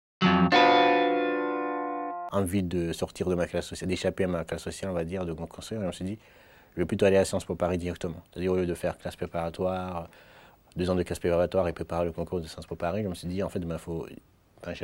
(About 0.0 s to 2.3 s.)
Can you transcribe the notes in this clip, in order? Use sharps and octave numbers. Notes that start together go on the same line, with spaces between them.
F2 F3 F#3
F3 D4 F#4 B4